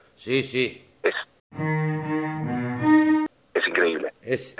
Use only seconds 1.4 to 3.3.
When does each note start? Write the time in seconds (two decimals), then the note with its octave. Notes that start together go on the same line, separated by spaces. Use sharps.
1.57 D#3
2.02 D#3
2.43 B2
2.81 D#4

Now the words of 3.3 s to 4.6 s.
es increíble. Es